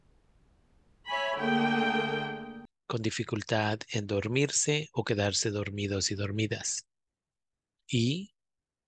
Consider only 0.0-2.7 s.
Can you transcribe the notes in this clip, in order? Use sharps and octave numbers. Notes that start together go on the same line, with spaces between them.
C#5 E5 G#5 B5
D3 A3 A#3 G#4 G5